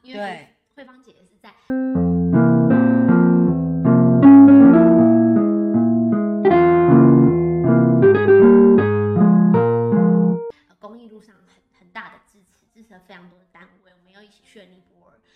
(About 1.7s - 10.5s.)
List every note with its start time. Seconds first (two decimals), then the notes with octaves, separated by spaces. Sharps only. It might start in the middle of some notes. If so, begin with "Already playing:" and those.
Already playing: C4
1.95 F2
2.33 C3 E3 A#3
2.70 A#2 C4
3.08 F3 A#3
3.47 E2
3.85 C3 F3 A#3
4.22 G#2 C#4
4.48 C#4
4.60 F3 A#3
4.73 E4
4.98 A#2
5.36 G#3
5.74 A#2
6.12 G#3
6.45 G4
6.50 E2 F4
6.88 C#3 E3 G3 A#3
7.26 E2
7.64 C3 E3 A#3
8.02 G#2 G4
8.15 G#4
8.28 G4
8.40 G3 A#3
8.78 G#2 G#4
9.16 F3 G#3
9.54 A#2 A#4
9.92 F3 G#3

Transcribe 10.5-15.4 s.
呃公益路上很很大的支持，支持了非常多的单位，我们又一起去了尼泊尔，